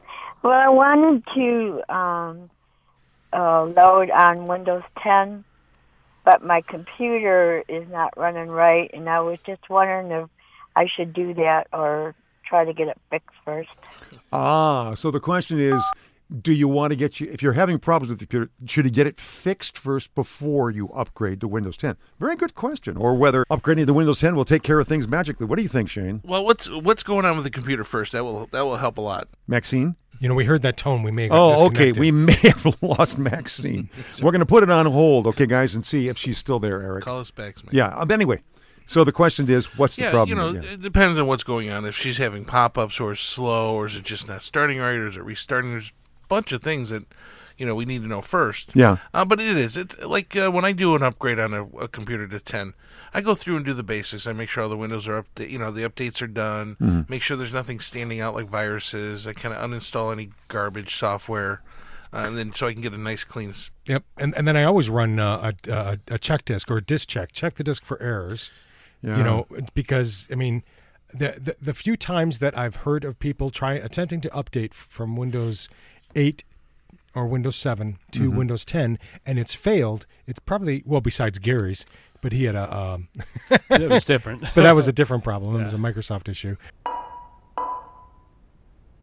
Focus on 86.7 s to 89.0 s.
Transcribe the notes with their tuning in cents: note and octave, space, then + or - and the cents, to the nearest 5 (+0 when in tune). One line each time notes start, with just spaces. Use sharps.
B5 -30
B5 +25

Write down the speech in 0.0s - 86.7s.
Well, I wanted to um, uh, load on Windows 10, but my computer is not running right, and I was just wondering if I should do that or try to get it fixed first. Ah, so the question is do you want to get you if you're having problems with the computer should you get it fixed first before you upgrade to windows 10 very good question or whether upgrading to windows 10 will take care of things magically what do you think shane Well, what's what's going on with the computer first? That will that will help a lot. maxine You know, we heard that tone. We may. have oh okay we may have lost maxine we're going to put it on hold okay guys and see if she's still there eric Call us back, man. yeah um, anyway so the question is what's the Yeah, problem you know, Yeah. it depends on what's going on. If she's having pop-ups or slow, or is it just not starting right, or is it restarting? There's a bunch of things that you know we need to know first. Yeah. Uh, but it is. It like uh, when I do an upgrade on a, a computer to 10, I go through and do the basics. I make sure all the windows are up. You know, the updates are done. Mm-hmm. Make sure there's nothing standing out like viruses. I kind of uninstall any garbage software, uh, and then so I can get a nice clean. Yep, and and then I always run uh, a, a a check disk or a disk check. Check the disk for errors. Yeah. You know, because I mean, the, the the few times that I've heard of people try attempting to update from Windows 8 or Windows 7 to Mm-hmm. Windows 10 and it's failed, it's probably well besides Gary's, but he had a um, it was different. but that was a different problem. It was a Microsoft issue.